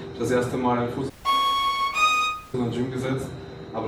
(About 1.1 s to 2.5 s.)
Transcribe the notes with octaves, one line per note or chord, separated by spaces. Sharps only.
C#6
D#6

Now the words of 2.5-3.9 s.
in ein Gym gesetzt. Aber